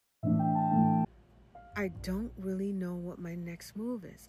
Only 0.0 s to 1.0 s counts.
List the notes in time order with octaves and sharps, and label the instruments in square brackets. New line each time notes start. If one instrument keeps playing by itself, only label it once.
[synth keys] A2 E3 A3 D4 E5
G5
A5
A2 E3 A3 D4 G5